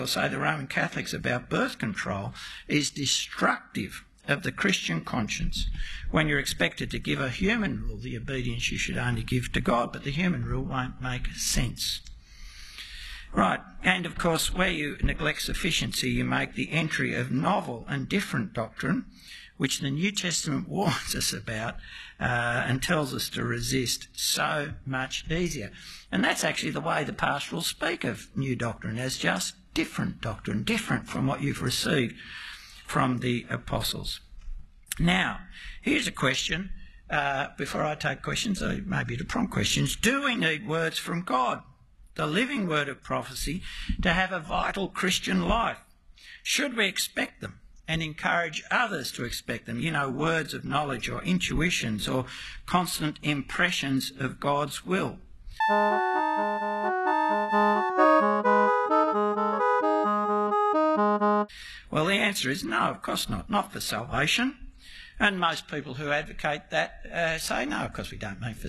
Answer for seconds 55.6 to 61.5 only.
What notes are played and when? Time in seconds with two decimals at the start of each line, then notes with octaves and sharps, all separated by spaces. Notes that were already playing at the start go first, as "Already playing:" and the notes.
Already playing: A5
55.69 G#3
55.91 F#4
56.14 D#4
56.37 G#3
56.61 G#3
56.83 F#4
57.06 D#4 A5
57.30 G#3
57.52 G#3
57.75 F#4
57.98 D#4 C#5
58.21 G#3
58.44 G#3 B4
58.66 G#4
58.89 D#4 A4
59.07 A4
59.14 G#3 G#4
59.36 G#3 A4
59.52 C#5
59.58 G#4 B4
59.82 D#4 G#4
60.05 G#3
60.28 G#3
60.51 G#4
60.74 D#4
60.97 G#3
61.20 G#3